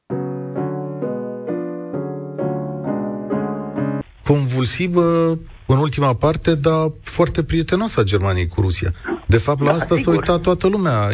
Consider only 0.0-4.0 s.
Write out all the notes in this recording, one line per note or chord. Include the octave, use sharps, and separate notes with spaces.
C#3 F#3 B3
D3 F#3 C#4
B2 G#3 B3
F3 B3 D4 F4 B4
D3 F#3 C#4 G#4
D2 D3 F#3 C#4 F4
C#2 B2 G#3 D4
D2 D3 G#3 C#4 G#4
C#3 G#3 D4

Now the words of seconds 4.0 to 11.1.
convulsivă în ultima parte, dar foarte prietenoasă a Germaniei cu Rusia. De fapt, la da, asta s-a uitat toată lumea.